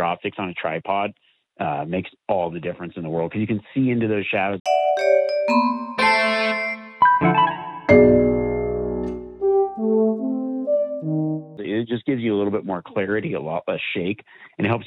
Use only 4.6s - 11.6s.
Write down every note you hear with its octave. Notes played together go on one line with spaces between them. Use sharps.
D5 E5 F#5
G4 C#5 D5
D5
A#3 B3 B5 C6
A3 C5 A5 C7 D7
B5 G6
D3 F3 E4 F#5
A5 B5
G#5 A#5
B1 G#4 D5 C7
G4
A3
C4
D5
D#3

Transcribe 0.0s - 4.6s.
optics on a tripod uh, makes all the difference in the world because you can see into those shadows.